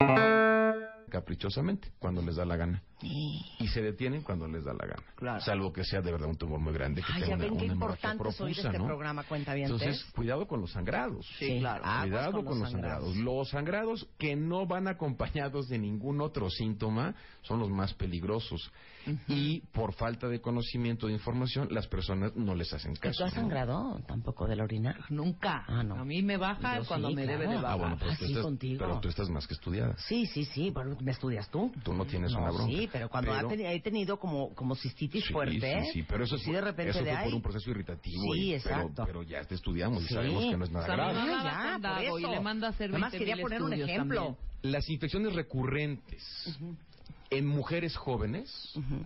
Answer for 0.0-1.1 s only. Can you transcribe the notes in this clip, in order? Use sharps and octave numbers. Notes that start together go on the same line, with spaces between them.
C#3
C3
A3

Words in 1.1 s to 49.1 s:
caprichosamente cuando les da la gana. Y se detienen cuando les da la gana. Claro. Salvo que sea de verdad un tumor muy grande que Ay, tenga ya una, qué una importante oír profusa, este ¿no? programa, cuentavientes. Entonces, cuidado con los sangrados. Sí, claro. Cuidado con con, los sangrados. Los sangrados que no van acompañados de ningún otro síntoma son los más peligrosos. Y por falta de conocimiento de información, las personas no les hacen ¿Y caso. tú has ¿no? sangrado tampoco de la orina? Nunca. Ah, no. A mí me baja Yo cuando sí, me claro. debe de Ah, bajar. bueno, pero, Ah, tú sí, estás, contigo. pero tú estás más que estudiada. Sí, sí, sí, bueno, ¿me estudias tú? Tú no tienes No, una bronca. Sí, pero cuando Pero- ha teni- he tenido como, como cistitis Sí, fuerte, sí, sí, pero eso, sí de repente eso de fue ahí. por un proceso irritativo. Sí, y- exacto. Pero, pero ya te estudiamos y Sí. sabemos que no es nada O sea, grave. Ah, ya, por y eso. le manda a hacer Nada más 20,000 quería poner un ejemplo. también. Las infecciones recurrentes en mujeres jóvenes